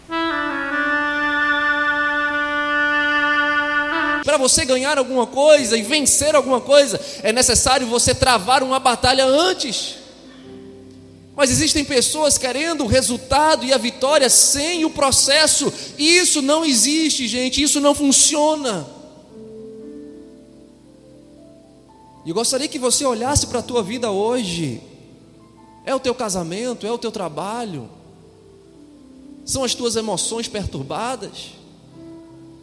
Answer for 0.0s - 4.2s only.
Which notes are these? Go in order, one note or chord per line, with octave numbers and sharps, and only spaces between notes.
E4
D4
C#4
D4
D4
E4
D4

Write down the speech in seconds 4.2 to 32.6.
Para você ganhar alguma coisa e vencer alguma coisa, é necessário você travar uma batalha antes. Mas existem pessoas querendo o resultado e a vitória sem o processo. Isso não existe, gente, isso não funciona. E eu gostaria que você olhasse para a tua vida hoje. É o teu casamento, é o teu trabalho, são as tuas emoções perturbadas?